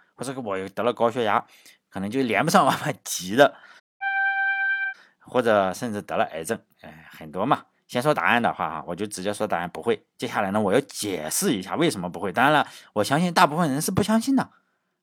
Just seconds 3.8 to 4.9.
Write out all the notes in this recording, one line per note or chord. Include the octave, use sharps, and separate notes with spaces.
G5